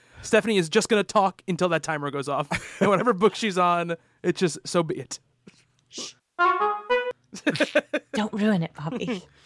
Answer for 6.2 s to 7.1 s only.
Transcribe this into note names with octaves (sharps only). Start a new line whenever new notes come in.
F4
F#4
G#4
B4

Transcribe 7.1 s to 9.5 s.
Don't ruin it, Bobby.